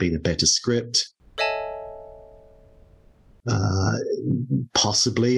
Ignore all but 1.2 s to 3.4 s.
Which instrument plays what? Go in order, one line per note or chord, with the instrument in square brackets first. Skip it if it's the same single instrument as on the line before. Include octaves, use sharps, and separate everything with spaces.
[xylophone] A4 C#5 D#5 E5 G#5 A5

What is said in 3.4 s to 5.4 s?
uh, possibly